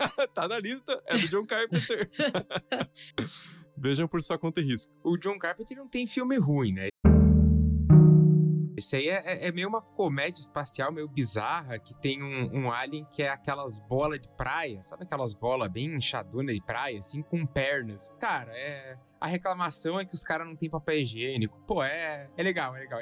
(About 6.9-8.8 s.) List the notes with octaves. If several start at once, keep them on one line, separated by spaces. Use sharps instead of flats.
D#2 G3 A3
D#3 F#3